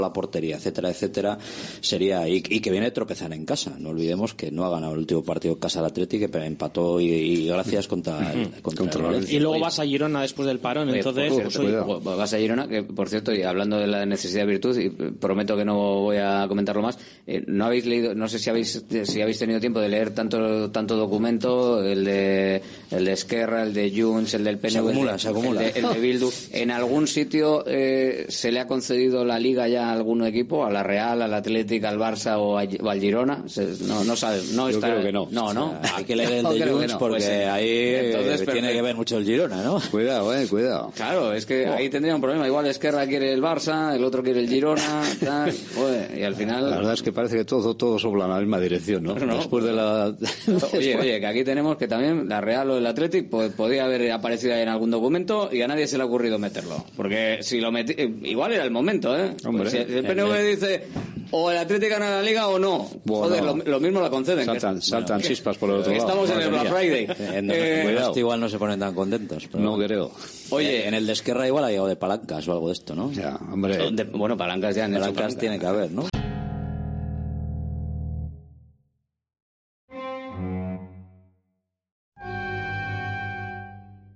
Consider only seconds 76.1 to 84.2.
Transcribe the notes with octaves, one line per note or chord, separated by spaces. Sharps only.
D#1 C#3 G#3
C4
F#2
G#1 G2 F#4 G5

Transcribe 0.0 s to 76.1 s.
la portería etcétera etcétera sería y, y que viene de tropezar en casa no olvidemos que no ha ganado el último partido casa al Atlético pero empató y, y gracias contra el, contra el Valencia. Y luego vas a Girona después del parón, entonces, por pues, cierto, oye, vas a Girona, que por cierto, y hablando de la necesidad de virtud, y prometo que no voy a comentarlo más, eh, no habéis leído, no sé si habéis, si habéis tenido tiempo de leer tanto, tanto documento, el de, el de Esquerra, el de Junts, el del PNV, Se acumula, el de, se acumula. El de, el de Bildu. En algún sitio eh, se le ha concedido la liga ya a algún equipo, a la Real, al Atlético, al Barça o, a- o al Girona. Se- no, no sabe, no Yo está, creo que no. No, no. O sea, hay que leer el de Junts no. porque Pues, eh, ahí entonces, tiene perfecto. que ver mucho el Girona, ¿no? Cuidado, eh, cuidado. Claro, es que ahí tendría un problema. Igual Esquerra quiere el Barça, el otro quiere el Girona, tal, joder, y al final... La verdad es que parece que todo, todo sopla en la misma dirección, ¿no? No. Después de la... Oye, oye, que aquí tenemos que también la Real o el Athletic pues, podía haber aparecido ahí en algún documento y a nadie se le ha ocurrido meterlo. Porque si lo metí, eh, igual era el momento, ¿eh? Hombre. Pues si el PNV dice o el Athletic gana la liga o no. Bueno. Joder, lo, lo mismo la conceden. que- Saltan, saltan que- chispas por el otro lado. Estamos en el Black. Friday. Eh, Donosti este igual no se ponen tan contentos. pero- No creo. Oye, en el de Esquerra igual ha llegado de palancas o algo de esto, ¿no? Ya, hombre. de- bueno, palancas ya en Palancas tiene que haber, ¿no?